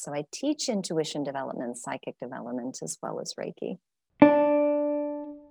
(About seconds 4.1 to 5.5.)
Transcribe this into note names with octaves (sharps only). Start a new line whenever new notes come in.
D4